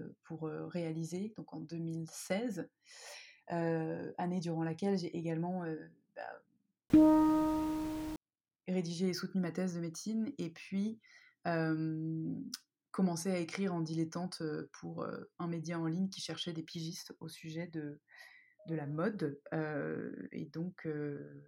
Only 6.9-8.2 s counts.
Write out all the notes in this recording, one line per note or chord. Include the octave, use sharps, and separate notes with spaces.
D#4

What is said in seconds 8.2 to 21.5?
rédigé et soutenu ma thèse de médecine. Et puis, commencé à écrire en dilettante euh, pour euh, un média en ligne qui cherchait des pigistes au sujet de, de la mode. Euh, et donc,